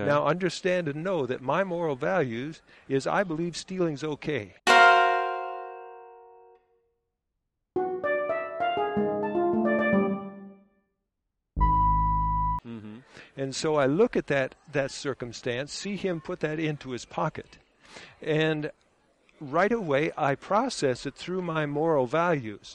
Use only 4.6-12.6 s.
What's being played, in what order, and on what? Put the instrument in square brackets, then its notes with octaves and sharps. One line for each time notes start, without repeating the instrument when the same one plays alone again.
[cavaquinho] F#4 A#4 C5 F5
[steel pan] F#4
D5
E5
F5
G#4
G#3
A5
F4
A3
D5
D5
G3
[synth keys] G#1 B5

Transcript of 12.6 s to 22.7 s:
Mm-hmm. And so I look at that that circumstance, see him put that into his pocket. And right away I process it through my moral values.